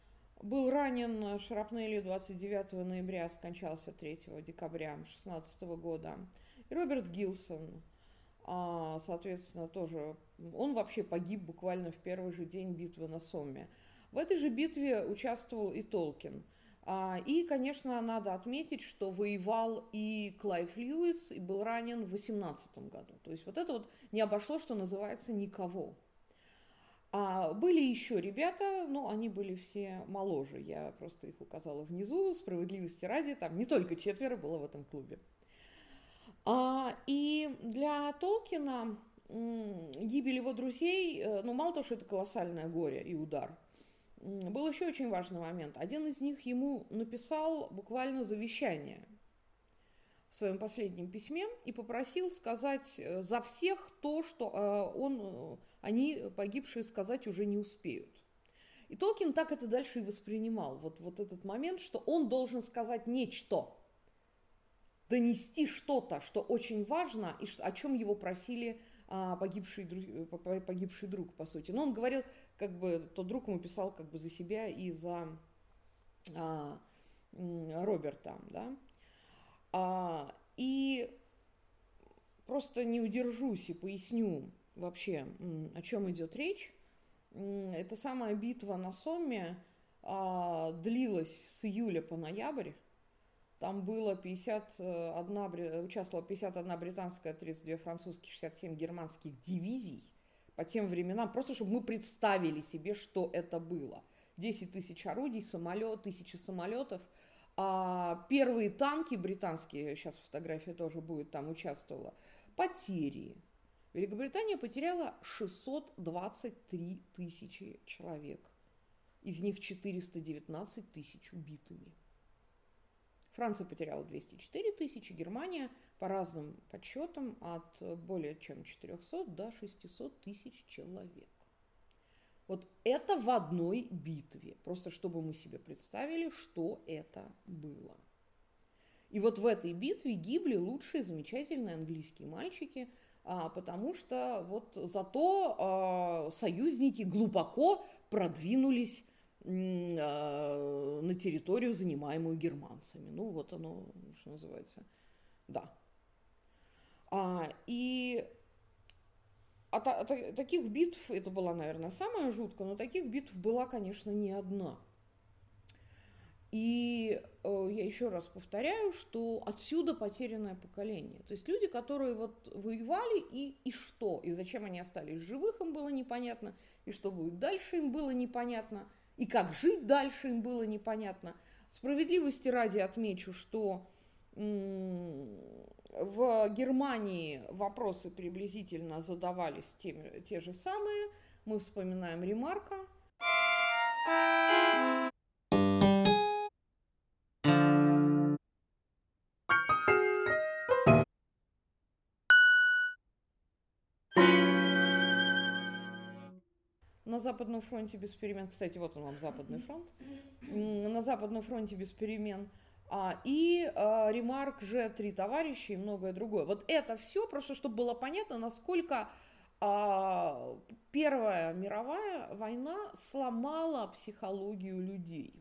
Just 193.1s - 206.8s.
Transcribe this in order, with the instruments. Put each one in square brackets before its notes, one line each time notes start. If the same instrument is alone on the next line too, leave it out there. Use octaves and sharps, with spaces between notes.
[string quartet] E5 C6 D6 [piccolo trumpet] F5
[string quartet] A#5
[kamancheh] E4 [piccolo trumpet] G5
[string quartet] F4 G#4 F#6
C4
[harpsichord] G2
G3
G#4
[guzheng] D3 F3
[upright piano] C#6 F6 G6 C#7
D#6
F#4 G#4 F6 C7 E7
D#5 A#6
B4 C5
E1 D#2 A#2 E5 D#6 D#7
[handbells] F#6
[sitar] A2 C#4 B4 [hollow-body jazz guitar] F#3 [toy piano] E4 F4 C6 [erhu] G6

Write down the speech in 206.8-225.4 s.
на Западном фронте без перемен. Кстати, вот он вам Западный фронт. На Западном фронте без перемен. А, и а, ремарк же «Три товарища» и многое другое. Вот это все, просто чтобы было понятно, насколько а, Первая мировая война сломала психологию людей.